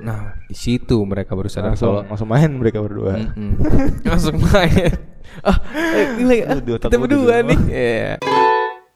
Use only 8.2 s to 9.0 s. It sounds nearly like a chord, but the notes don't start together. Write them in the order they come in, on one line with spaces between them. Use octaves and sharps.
B4 G#4 A4 F#4